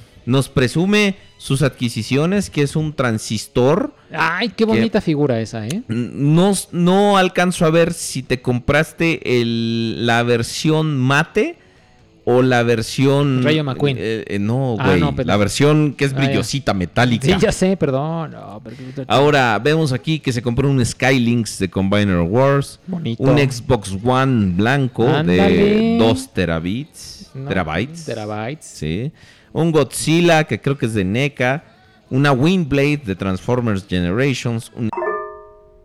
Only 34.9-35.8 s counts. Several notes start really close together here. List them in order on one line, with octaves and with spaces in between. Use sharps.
A#5 F#4 D#5 G#4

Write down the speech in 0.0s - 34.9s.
nos presume sus adquisiciones, que es un transistor. Ay, qué bonita figura esa, ¿eh? No, no alcanzo a ver si te compraste el- la versión mate o la versión... Rayo McQueen. Eh, eh, no, Ah, güey. no, la versión que es Ah, ya. brillosita, metálica. Sí, ya sé, perdón. No, pero- Ahora vemos aquí que se compró un Skylinks de Combiner Wars. Bonito. Un Xbox One blanco de Ándale. 2 terabits. No, terabytes. Terabytes. Sí. Un Godzilla que creo que es de NECA. Una Windblade de Transformers Generations. Un.